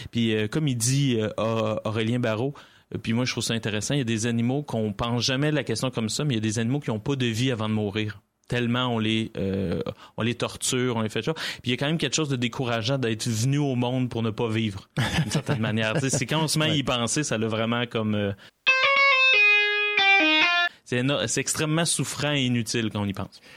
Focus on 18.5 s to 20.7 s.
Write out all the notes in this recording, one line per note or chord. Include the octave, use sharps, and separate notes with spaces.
C5
C#5
C#5
C5
G#4
G4
D#4
F4